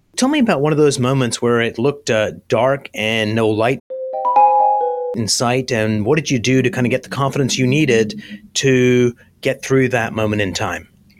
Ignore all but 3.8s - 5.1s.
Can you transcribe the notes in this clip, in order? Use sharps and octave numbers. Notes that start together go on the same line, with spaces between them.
C5
D#5 G5
B5
C5 G#5
D#5 G5
B4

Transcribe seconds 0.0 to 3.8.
Tell me about one of those moments where it looked uh, dark and no light